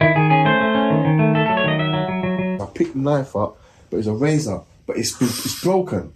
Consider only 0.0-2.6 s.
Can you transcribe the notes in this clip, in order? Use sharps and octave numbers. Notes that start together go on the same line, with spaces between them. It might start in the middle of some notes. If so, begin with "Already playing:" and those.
D#3 E4
D#3 G#4
C#4 G#4
A3 C5
A3
C#4
D#3
D#3
A3
A3 A4
A4
F#3
C#5
D#3 D#5
F#3 E5
F#3
F#3
F#3
F#3